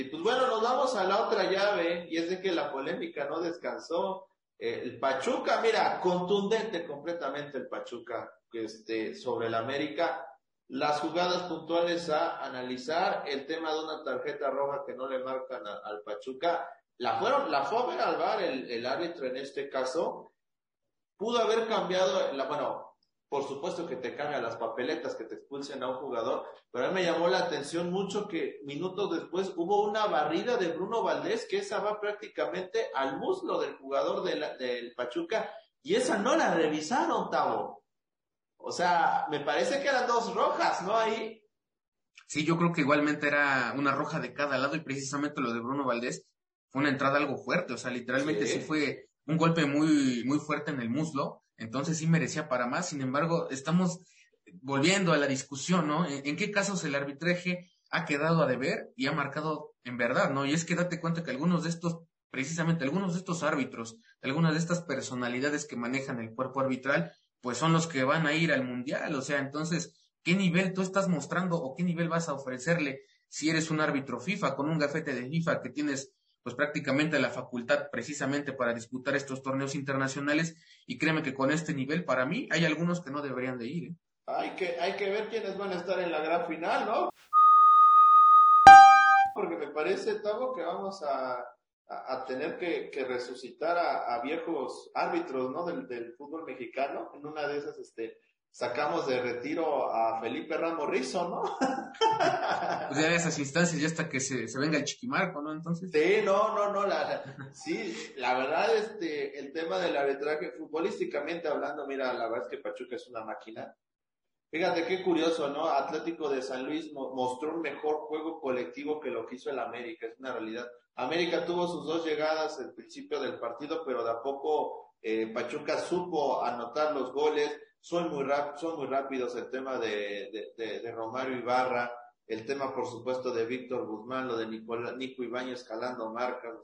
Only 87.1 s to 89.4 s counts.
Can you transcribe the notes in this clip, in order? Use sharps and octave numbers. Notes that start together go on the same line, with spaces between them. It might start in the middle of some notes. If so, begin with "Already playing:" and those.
D#6
G5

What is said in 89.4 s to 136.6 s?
Porque me parece, Tavo, que vamos a, a, tener que, resucitar a, a, viejos árbitros, ¿no? Del, del fútbol mexicano. En una de esas, este, sacamos de retiro a Felipe Ramos Rizo, ¿no? pues ya esas instancias, ya hasta que se, se, venga el chiquimarco, ¿no? Entonces. Sí, no, no, no, la, sí, la verdad, este, el tema del arbitraje, futbolísticamente hablando, mira, la verdad es que Pachuca es una máquina. Fíjate qué curioso, ¿no? Atlético de San Luis mostró un mejor juego colectivo que lo que hizo el América, es una realidad. América tuvo sus dos llegadas al principio del partido, pero de a poco eh, Pachuca supo anotar los goles, son muy, rap son muy rápidos el tema de, de, de, Romario Ibarra, el tema, por supuesto, de Víctor Guzmán, lo de Nicola, Nico Ibañez escalando marcas, o